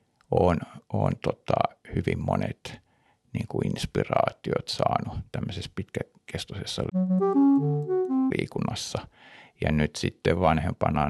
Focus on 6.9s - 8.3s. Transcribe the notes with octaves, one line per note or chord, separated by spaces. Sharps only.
F#3
F#3
G4
C#4
D3
F#4
C4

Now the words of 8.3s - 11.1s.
liikunnassa. Ja nyt sitten vanhempana